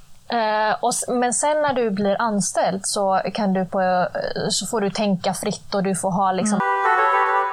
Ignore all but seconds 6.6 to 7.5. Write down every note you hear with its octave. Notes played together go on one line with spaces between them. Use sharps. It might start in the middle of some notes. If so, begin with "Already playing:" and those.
Already playing: G4 B4
F#4 A4
A4 C#5
G4 B4
G4 B4